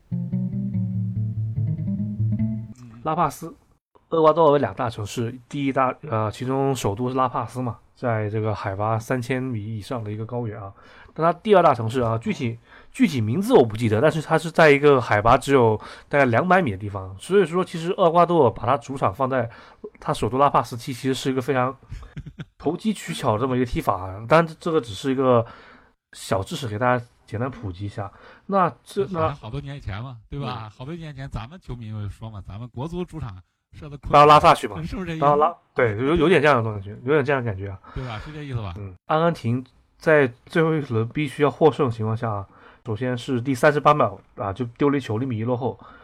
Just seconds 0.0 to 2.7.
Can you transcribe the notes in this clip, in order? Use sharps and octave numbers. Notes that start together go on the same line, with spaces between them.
B2 F3
B2 F#3
B2 G3
A2 F#3
A2
A2
A2
A2 D3
D#3
A2 D#3
G3
A2 G#3
A2
G#3
A#2 A3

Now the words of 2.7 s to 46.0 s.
拉帕斯，厄瓜多尔为两大城市，第一大呃，其中首都是拉帕斯嘛，在这个海拔三千米以上的一个高原啊，但它第二大城市啊，具体具体名字我不记得，但是它是在一个海拔只有大概两百米的地方，所以说其实厄瓜多尔把它主场放在它首都拉帕斯踢，其实是一个非常。投机取巧这么一个踢法，当然这个只是一个小知识，给大家简单普及一下。那这那好多年以前嘛，对吧？好多年前咱们球迷说嘛，咱们国足主场设的到拉萨去嘛， 是不是这意思？到拉对，有有点这样的感觉，有点这样的感觉啊，对吧？是这意思吧？嗯，阿根廷在最后一轮必须要获胜的情况下，首先是第三十八秒啊，就丢了一球，零比一落后。